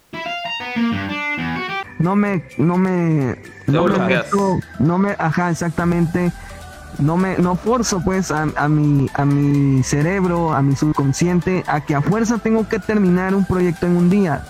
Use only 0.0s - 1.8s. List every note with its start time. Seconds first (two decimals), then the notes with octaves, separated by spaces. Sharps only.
0.14 E4
0.26 F5
0.46 A#5
0.60 B3
0.76 A#3
0.92 G2
1.09 D4
1.38 E2
1.56 F#4
1.69 G4